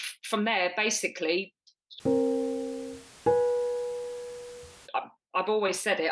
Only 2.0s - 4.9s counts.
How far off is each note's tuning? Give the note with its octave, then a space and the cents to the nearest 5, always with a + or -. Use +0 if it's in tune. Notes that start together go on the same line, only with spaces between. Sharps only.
C4 +25 A#4 +0
B4 -25 G#5 +0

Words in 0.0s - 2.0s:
from there, basically,